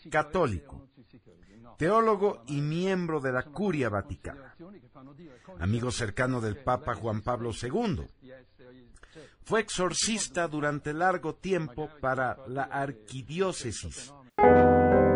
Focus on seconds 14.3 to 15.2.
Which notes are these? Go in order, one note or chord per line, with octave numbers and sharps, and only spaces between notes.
G#4
F2 D#3 G3 B3 B4
D#3 G3 C4 C5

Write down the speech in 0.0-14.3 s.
católico, teólogo y miembro de la Curia Vaticana, amigo cercano del Papa Juan Pablo II. Fue exorcista durante largo tiempo para la arquidiócesis